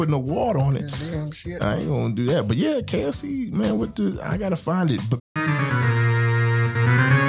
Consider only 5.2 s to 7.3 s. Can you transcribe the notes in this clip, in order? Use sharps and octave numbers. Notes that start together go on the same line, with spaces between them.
D#3
D3
C#3
B2
A#2
A#2
B2
C3
C#3